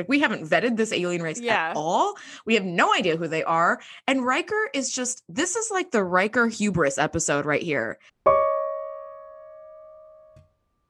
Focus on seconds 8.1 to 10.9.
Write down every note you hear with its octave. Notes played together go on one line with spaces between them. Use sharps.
C#5 D#5 C#6 D6